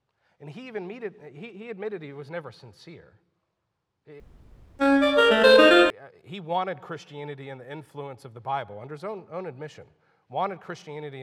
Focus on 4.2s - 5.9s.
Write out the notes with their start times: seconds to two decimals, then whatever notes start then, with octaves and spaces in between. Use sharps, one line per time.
4.80 C#4
5.02 D5
5.17 A#4
5.31 A3
5.44 C5
5.58 D#4
5.71 F4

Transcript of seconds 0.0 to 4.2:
And he even admitted, he, he admitted he was never sincere. He,